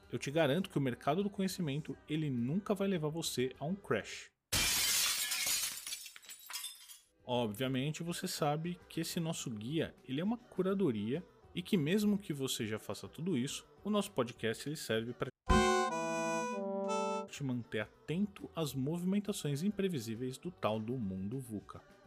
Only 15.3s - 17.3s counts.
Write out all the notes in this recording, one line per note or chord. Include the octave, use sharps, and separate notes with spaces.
A3 A#3 F#4 C5 F#5 G5
E3 B4
G3
A4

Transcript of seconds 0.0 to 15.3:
Eu te garanto que o mercado do conhecimento ele nunca vai levar você a um crash. Obviamente você sabe que esse nosso guia ele é uma curadoria e que mesmo que você já faça tudo isso, o nosso podcast ele serve para